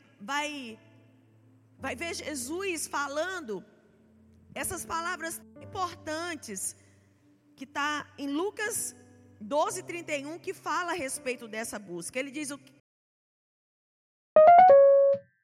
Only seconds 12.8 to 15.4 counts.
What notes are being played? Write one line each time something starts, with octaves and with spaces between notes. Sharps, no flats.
D#5
F5
F#5
C#5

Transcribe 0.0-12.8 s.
vai, vai ver Jesus falando essas palavras importantes que está em Lucas 12, 31, que fala a respeito dessa busca. Ele diz,